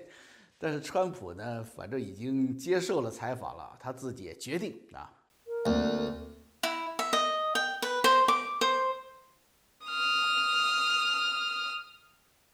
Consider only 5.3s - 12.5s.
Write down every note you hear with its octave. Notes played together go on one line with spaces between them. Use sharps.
A#4
D2 A#3 C4
E4
E5
D#5
G5
B4
C5
D6
C5
D#6 F6